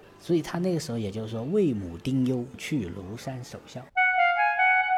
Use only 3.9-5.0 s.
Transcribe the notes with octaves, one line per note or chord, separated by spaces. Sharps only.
F#5
F5
G#5
F#5
F#5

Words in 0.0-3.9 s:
所以他那个时候，也就是说，为母丁忧，去庐山守孝。